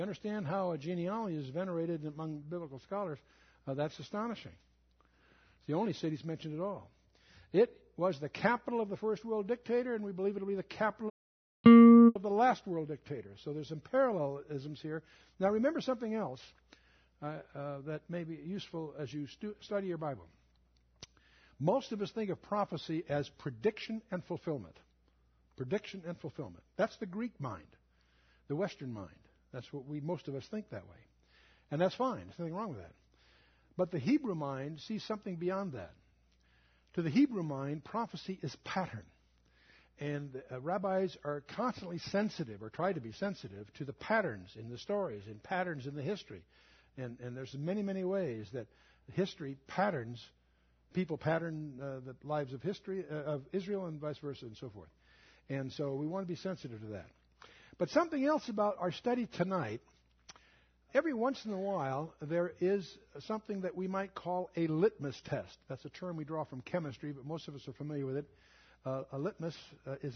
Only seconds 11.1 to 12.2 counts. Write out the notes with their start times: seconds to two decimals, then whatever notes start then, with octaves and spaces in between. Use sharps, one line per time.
11.66 A#3